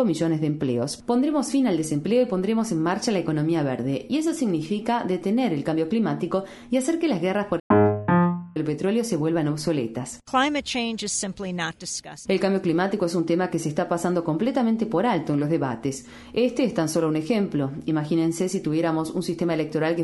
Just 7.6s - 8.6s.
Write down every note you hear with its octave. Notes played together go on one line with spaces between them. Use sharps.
G#2
F3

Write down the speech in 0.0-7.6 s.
millones de empleos. Pondremos fin al desempleo y pondremos en marcha la economía verde. Y eso significa detener el cambio climático y hacer que las guerras por